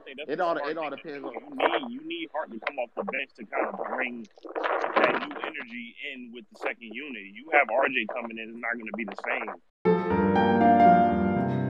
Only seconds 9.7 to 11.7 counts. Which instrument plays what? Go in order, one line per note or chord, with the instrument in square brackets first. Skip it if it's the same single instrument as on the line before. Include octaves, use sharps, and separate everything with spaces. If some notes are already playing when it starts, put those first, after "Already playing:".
[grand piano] F3 A4
G2 A#4
A#3 G5
D4 F5
F5
F3
G2
C3